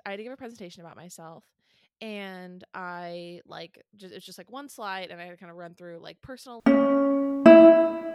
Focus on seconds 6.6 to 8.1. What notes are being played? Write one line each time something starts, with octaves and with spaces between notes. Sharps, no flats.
C#4
E4